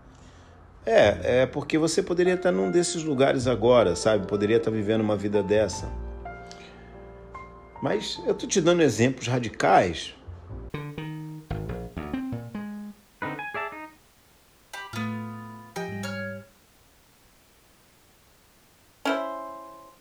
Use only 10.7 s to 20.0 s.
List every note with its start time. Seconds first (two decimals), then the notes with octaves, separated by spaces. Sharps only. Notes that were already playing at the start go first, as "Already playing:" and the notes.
10.74 D3
10.98 D#3
11.50 G#1
11.69 A#1
11.97 D2
12.13 C4
12.32 A#2
12.55 G#3
13.22 D3 C4 D#4 B4
13.39 G#5
13.54 G#4 D5 E5 A5
13.72 D#4
14.73 G4 B5
14.93 A2 A3 B3 F4
15.76 F3 G4 D#5 G5 G#5
15.88 G#2 G3
16.03 C#5 F6
19.05 C#4 E4 C5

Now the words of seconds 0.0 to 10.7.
É, é porque você poderia estar num desses lugares agora, sabe? Poderia estar vivendo uma vida dessa. Mas eu estou te dando exemplos radicais,